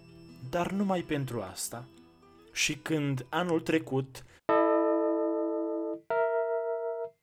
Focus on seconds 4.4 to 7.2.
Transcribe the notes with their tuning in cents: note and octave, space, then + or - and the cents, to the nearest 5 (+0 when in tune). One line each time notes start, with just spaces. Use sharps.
E4 +0 A4 +0 D#5 -40
A#4 +0 E5 +0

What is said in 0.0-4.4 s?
Dar numai pentru asta. Și când anul trecut,